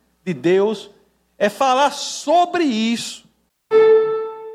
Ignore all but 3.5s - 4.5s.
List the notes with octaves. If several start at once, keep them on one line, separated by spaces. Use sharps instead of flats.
A4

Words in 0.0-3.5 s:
de Deus, é falar sobre isso